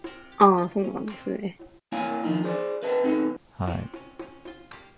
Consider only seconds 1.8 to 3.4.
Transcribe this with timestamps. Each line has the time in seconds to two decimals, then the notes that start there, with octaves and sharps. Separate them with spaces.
1.92 A#3 E4 C#5 F5 G#5
2.23 D#3 F3 D4 D#4
2.44 G#4 C5 D5
2.83 B4 D#5 E5 A5
3.03 B3 C4 D#4 A4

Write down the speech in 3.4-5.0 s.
はい。